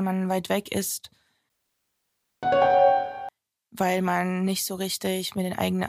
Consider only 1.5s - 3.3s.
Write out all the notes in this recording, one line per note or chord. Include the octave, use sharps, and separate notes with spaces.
F#5
C#5
G5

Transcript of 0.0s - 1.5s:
man weit weg ist,